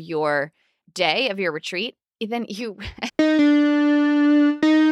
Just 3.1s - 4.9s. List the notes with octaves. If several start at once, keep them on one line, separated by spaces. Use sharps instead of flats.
D#4
D4
D#4